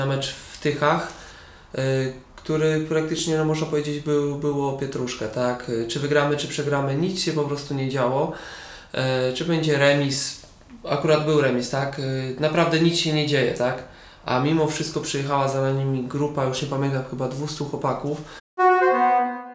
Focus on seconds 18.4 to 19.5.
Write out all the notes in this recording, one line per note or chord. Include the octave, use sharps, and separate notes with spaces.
F#4
F#4
C5
B3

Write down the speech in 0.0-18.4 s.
mecz w Tychach, y, który praktycznie, no można powiedzieć, był, było pietruszkę, tak? Czy wygramy, czy przegramy, nic się po prostu nie działo. Y, Czy będzie remis, akurat był remis, tak? Y, Naprawdę nic się nie dzieje, tak? A mimo wszystko przyjechała za nimi grupa, już nie pamiętam, chyba 200 chłopaków,